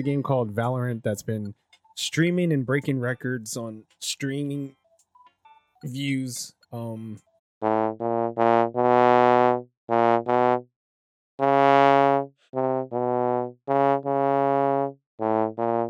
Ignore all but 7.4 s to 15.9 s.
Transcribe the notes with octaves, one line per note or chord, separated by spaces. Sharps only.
A2
A#2
A#2
B2
A#2
B2
C#3
C3
B2
C#3
C#3
A2
A#2